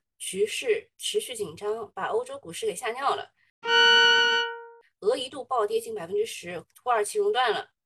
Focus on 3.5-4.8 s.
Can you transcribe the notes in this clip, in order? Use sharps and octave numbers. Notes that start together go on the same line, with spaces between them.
A#4 F#6